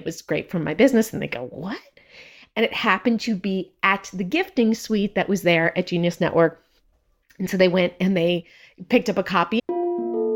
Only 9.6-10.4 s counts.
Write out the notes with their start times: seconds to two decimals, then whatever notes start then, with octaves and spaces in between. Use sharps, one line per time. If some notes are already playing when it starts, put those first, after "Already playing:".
9.69 F4
9.83 F4
9.98 A#3
10.14 A4